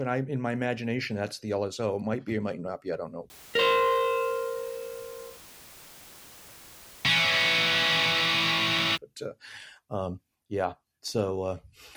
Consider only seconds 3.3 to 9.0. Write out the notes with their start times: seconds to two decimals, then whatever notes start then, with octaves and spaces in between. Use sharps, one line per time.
3.55 A#4 C5
7.06 E3 C#4